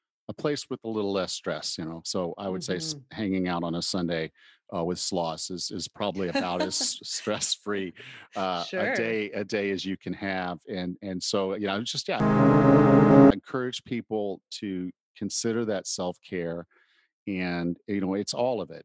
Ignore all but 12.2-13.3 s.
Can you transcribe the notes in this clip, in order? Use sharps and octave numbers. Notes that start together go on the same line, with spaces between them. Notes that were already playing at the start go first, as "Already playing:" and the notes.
Already playing: C3 D#3 G#3
C#3
D3
C#3
D3
C#3
D3
C#3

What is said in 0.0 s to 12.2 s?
a place with a little less stress, you know. So I would mm-hmm. say hanging out on a Sunday uh, with Sloss is is probably about as stress free uh, sure. a day a day as you can have, and and so you know just yeah